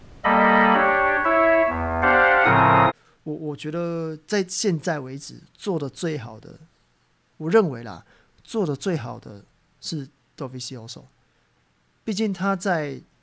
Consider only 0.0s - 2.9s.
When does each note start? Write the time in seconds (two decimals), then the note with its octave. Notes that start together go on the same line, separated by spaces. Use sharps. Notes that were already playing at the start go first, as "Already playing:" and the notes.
0.24 G3 A#3 A4 D#5 B5
0.74 D4 G4 C#5
1.25 E4 C#5 E5
1.69 E2
2.02 D4 G4 C5 D5 F5 F#5
2.45 A2 C#3 F3 C4 A#4 D#6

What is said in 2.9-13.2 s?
我我觉得在现在为止做的最好的，我认为啦，做的最好的 是 Dovizioso，毕竟他在